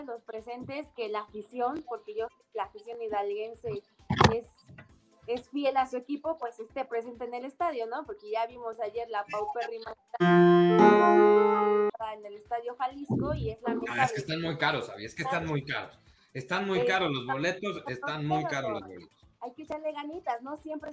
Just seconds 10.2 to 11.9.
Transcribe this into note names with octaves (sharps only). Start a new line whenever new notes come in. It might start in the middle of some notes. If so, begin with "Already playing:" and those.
Already playing: F3 F4
A4
G#3 G#4
F4
G#4
A4
A4
G#4